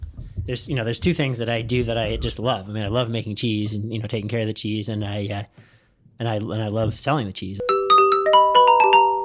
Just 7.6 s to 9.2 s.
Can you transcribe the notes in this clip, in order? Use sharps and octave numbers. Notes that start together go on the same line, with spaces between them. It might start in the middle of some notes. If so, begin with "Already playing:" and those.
Already playing: B4
G4 E6
D#6
G4
E6
D#5
B5
B4 B5
A#5
G4 A5
A#5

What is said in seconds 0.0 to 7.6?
there's you know there's two things that I do that I just love. I mean, I love making cheese and you know taking care of the cheese, and I uh, and I and I love selling the cheese.